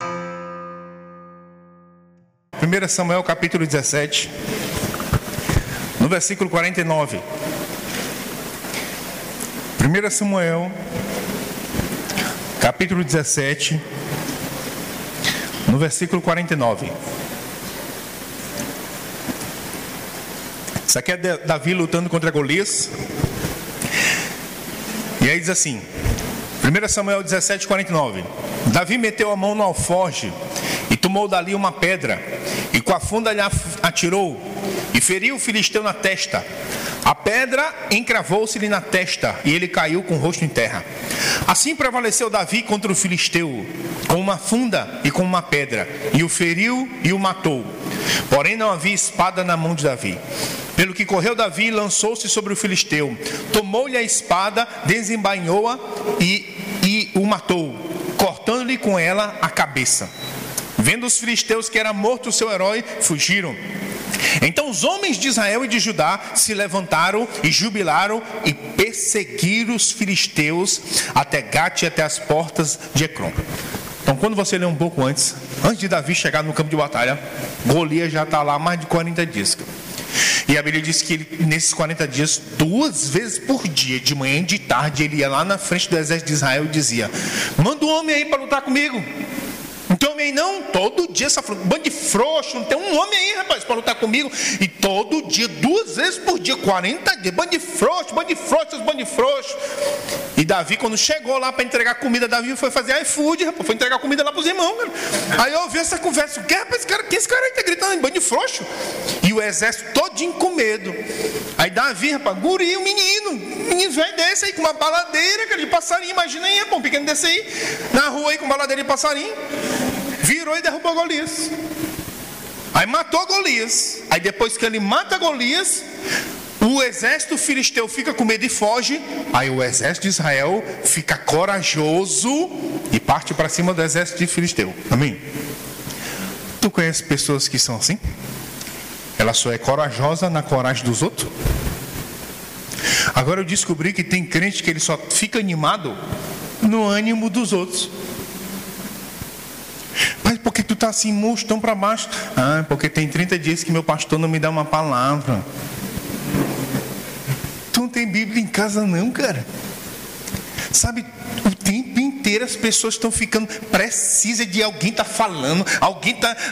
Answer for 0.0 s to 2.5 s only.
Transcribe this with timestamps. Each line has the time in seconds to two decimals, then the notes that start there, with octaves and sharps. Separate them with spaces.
0.01 F2 F3 E4